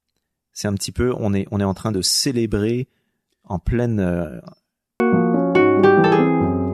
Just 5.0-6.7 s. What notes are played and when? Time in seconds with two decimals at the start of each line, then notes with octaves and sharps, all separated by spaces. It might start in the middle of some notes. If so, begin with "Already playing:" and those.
Already playing: A#3 F#4
5.13 F3
5.34 C#4
5.55 G#2 F#4
5.77 G3
5.83 G4
5.97 E3
6.04 A4
6.12 G#4
6.18 C4
6.40 F#2